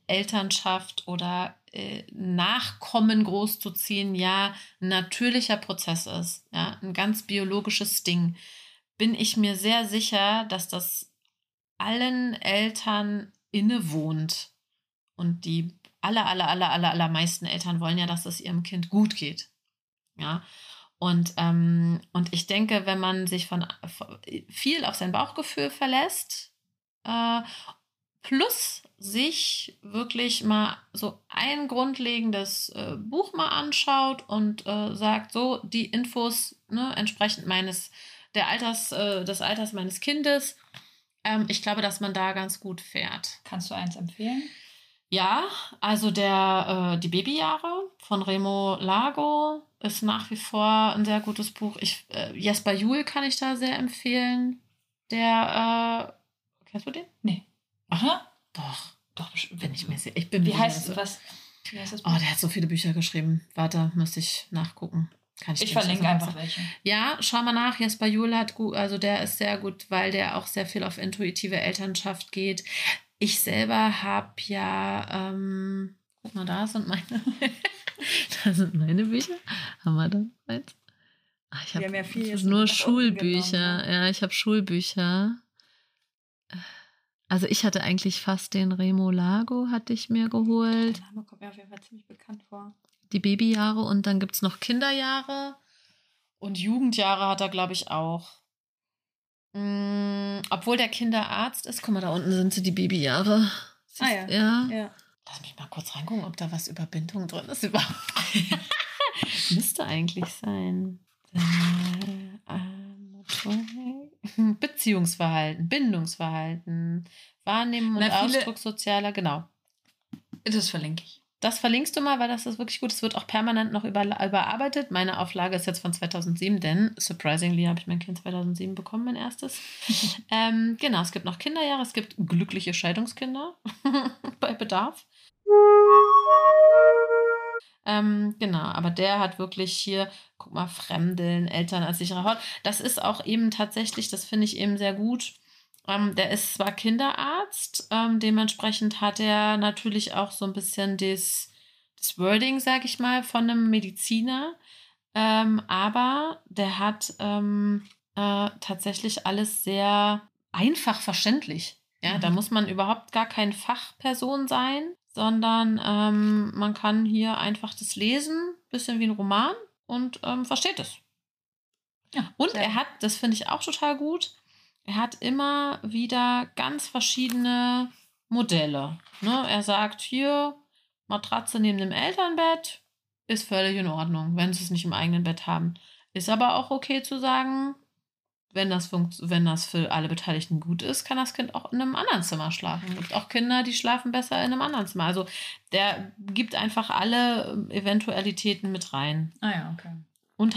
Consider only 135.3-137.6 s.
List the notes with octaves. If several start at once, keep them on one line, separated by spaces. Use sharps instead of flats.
G#4
C#6
D#5
A#4
A#4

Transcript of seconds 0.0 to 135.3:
Elternschaft oder Nachkommen großzuziehen ja ein natürlicher Prozess ist, ja, ein ganz biologisches Ding, bin ich mir sehr sicher, dass das allen Eltern innewohnt. Und die aller, aller, aller, aller, allermeisten Eltern wollen ja, dass es ihrem Kind gut geht. Ja. Und, ähm, und ich denke, wenn man sich von viel auf sein Bauchgefühl verlässt, äh, plus sich wirklich mal so ein grundlegendes äh, Buch mal anschaut und äh, sagt, so die Infos ne, entsprechend meines der Alters äh, des Alters meines Kindes. Ähm, ich glaube, dass man da ganz gut fährt. Kannst du eins empfehlen? Ja, also der äh, die Babyjahre von Remo Lago ist nach wie vor ein sehr gutes Buch. Ich äh, Jesper Juhl kann ich da sehr empfehlen. Der äh, Kennst du den? Nee. Aha. Doch. Doch, bin ich mir sehr. Ich bin wie, heißt, so. was, wie heißt das? Buch? Oh, der hat so viele Bücher geschrieben. Warte, müsste ich nachgucken. Kann ich ich verlinke einfach welche. Ja, schau mal nach. Jesper Juhl hat gut, also der ist sehr gut, weil der auch sehr viel auf intuitive Elternschaft geht. Ich selber habe ja, ähm, guck mal, da sind meine, da sind meine Bücher. Haben wir da eins? Ach, ich habe hab ja viel nur Schulbücher. Ne? Ja, ich habe Schulbücher. Also ich hatte eigentlich fast den Remo Lago, hatte ich mir geholt. Der Name kommt mir auf jeden Fall ziemlich bekannt vor. Die Babyjahre und dann gibt es noch Kinderjahre und Jugendjahre hat er, glaube ich, auch. Mhm, obwohl der Kinderarzt ist, guck mal, da unten sind sie die Babyjahre. Siehst, ah ja. ja. ja. Lass mich mal kurz reingucken, ob da was über Bindung drin ist überhaupt. Müsste eigentlich sein. Beziehungsverhalten, Bindungsverhalten, Wahrnehmen und Na, Ausdruck sozialer, genau. Das verlinke ich. Das verlinkst du mal, weil das ist wirklich gut. Es wird auch permanent noch über, überarbeitet. Meine Auflage ist jetzt von 2007, denn surprisingly habe ich mein Kind 2007 bekommen, mein erstes. ähm, genau, es gibt noch Kinderjahre, es gibt glückliche Scheidungskinder bei Bedarf.